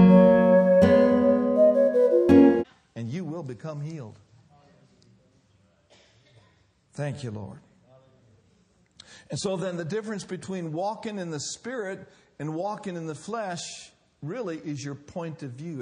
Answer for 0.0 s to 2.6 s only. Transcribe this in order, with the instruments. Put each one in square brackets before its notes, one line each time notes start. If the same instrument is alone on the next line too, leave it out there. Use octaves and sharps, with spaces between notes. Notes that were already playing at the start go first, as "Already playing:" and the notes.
Already playing: [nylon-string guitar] F#3 A#3
[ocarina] C#5
[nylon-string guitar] G#3 B3
[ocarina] D#5
C#5
B4
F4
[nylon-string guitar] A#3 C#4